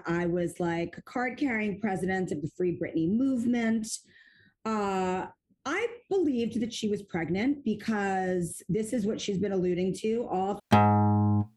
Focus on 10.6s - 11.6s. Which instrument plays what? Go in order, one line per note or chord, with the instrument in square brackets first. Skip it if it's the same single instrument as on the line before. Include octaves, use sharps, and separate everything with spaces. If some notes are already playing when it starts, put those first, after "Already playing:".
[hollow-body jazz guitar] G#2